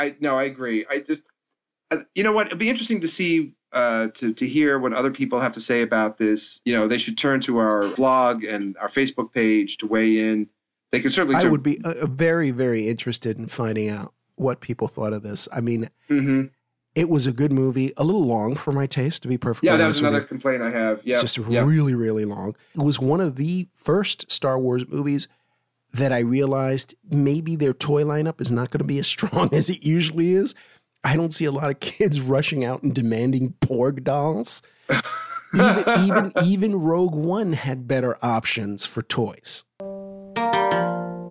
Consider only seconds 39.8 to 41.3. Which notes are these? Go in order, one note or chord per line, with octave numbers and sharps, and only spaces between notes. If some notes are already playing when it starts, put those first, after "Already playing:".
Already playing: G3
A#3
G3
F3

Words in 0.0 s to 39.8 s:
I no, I agree. I just you know what? It'd be interesting to see uh, to to hear what other people have to say about this. You know, they should turn to our blog and our Facebook page to weigh in. They could certainly. I turn- would be uh, very, very interested in finding out what people thought of this. I mean, Mhm. It was a good movie, a little long for my taste, to be perfectly Yeah, that was another complaint I have. Yeah. It's just yeah. really, really long. It was one of the first Star Wars movies that I realized maybe their toy lineup is not going to be as strong as it usually is. I don't see a lot of kids rushing out and demanding Porg dolls. even, even even Rogue One had better options for toys.